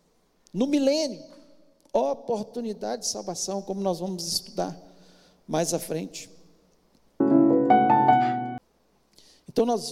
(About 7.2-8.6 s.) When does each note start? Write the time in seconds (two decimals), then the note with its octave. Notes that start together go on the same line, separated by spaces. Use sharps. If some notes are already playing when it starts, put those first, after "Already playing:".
Already playing: A3 C#4 E4 F#4
7.31 C#3 E4
7.50 B4
7.70 A3 F#5
7.90 A5
8.08 B2 F#5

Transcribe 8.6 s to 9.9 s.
Então nós